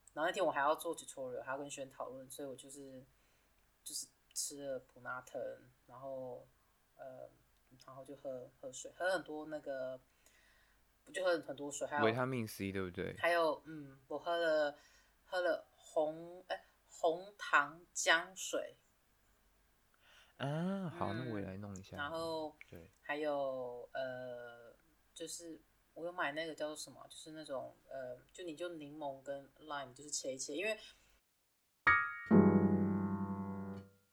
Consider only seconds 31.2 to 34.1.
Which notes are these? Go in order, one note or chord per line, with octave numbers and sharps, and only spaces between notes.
D6 D#6 F6 G#6 A#6 C#7
G2 E3 F#3 G#3